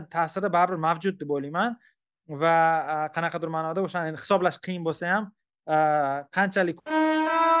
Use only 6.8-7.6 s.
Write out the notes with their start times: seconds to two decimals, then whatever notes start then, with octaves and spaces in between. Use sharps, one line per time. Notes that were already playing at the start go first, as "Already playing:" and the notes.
6.88 D#4
7.29 E4